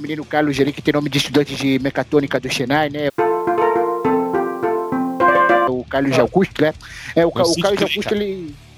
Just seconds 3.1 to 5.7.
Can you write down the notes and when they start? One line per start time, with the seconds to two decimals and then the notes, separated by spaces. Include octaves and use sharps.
3.18 F4 A4
3.47 F4
3.58 A4
3.62 A#4
3.76 F4
4.05 C4 A4
4.33 F4 G4
4.63 F4 A4
4.92 C4
5.20 F4 C5
5.28 D5
5.35 C5
5.49 F4 D5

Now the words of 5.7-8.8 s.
O Carlos ah. Augusto, né? É, o, o, o Carlos Augusto, ele.